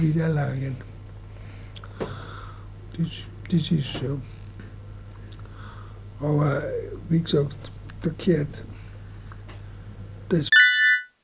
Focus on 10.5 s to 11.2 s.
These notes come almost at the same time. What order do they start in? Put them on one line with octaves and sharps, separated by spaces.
A6 F#6 B6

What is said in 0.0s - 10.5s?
wieder erlangen. Das, das ist so. Aber wie gesagt, da gehört das